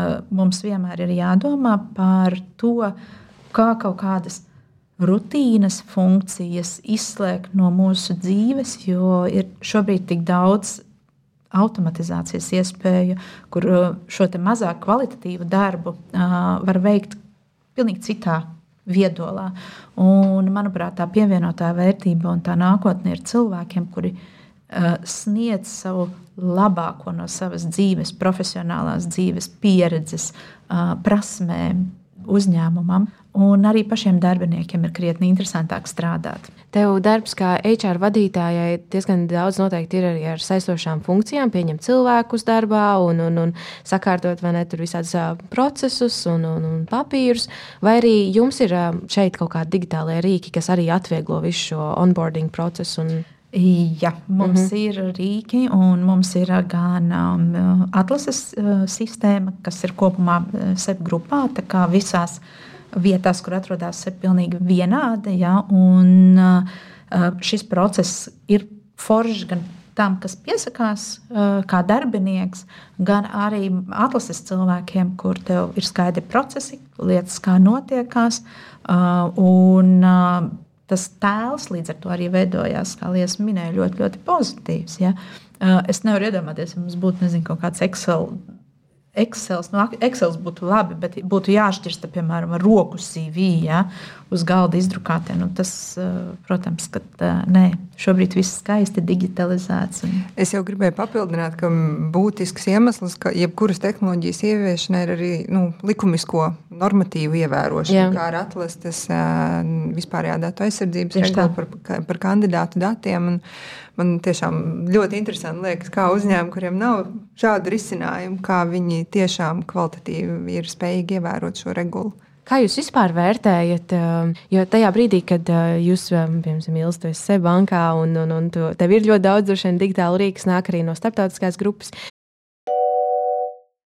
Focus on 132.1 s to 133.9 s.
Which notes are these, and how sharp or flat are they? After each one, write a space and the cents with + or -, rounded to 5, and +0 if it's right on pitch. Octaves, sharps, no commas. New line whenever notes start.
B4 +0 D5 +0 F#5 +0